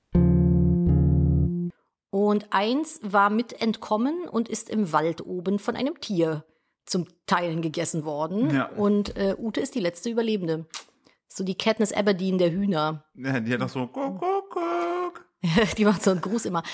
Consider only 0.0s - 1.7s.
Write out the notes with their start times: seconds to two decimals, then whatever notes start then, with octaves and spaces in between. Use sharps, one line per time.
0.15 D#2 C#3 F3
0.86 D#2 C#3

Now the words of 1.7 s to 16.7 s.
und eins war mit entkommen und ist im Wald oben von einem Tier zum Teilen gegessen worden. Ja. Und äh, Ute ist die letzte Überlebende. So die Katniss Aberdeen der Hühner. Ja, die hat doch so, guck, guck, guck. die macht so einen Gruß immer.